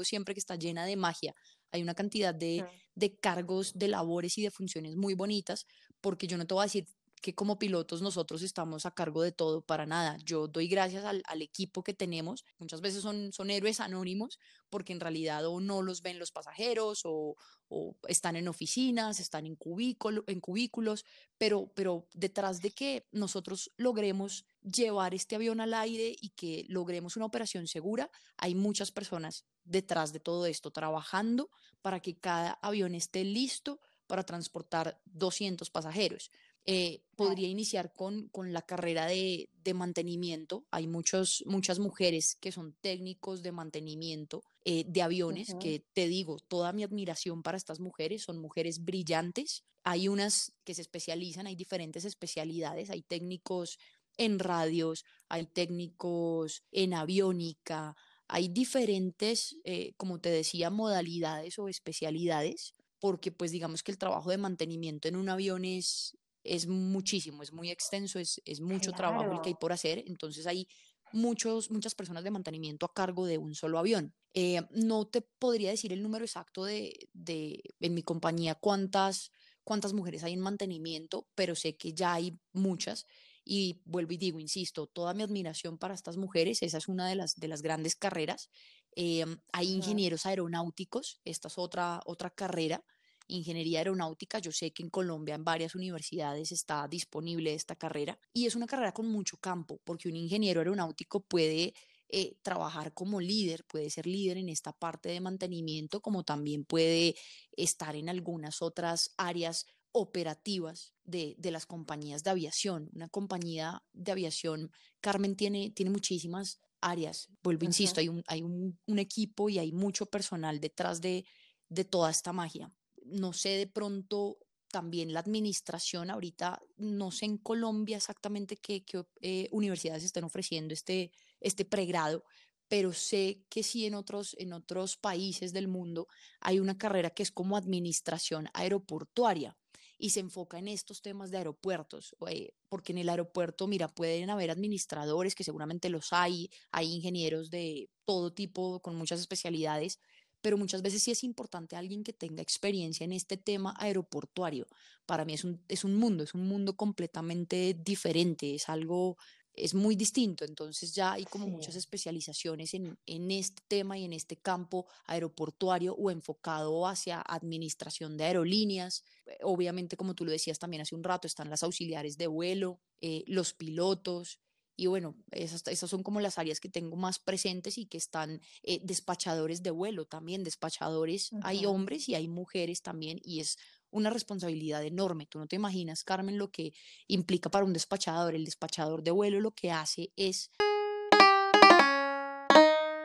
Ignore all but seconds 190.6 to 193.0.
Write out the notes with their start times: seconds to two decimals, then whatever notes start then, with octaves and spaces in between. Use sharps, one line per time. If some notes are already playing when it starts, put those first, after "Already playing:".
Already playing: G#4
191.12 G#4
191.20 G4
191.54 G#4
191.62 G4
191.70 F4
191.79 C#4
192.50 C#4
192.55 D#4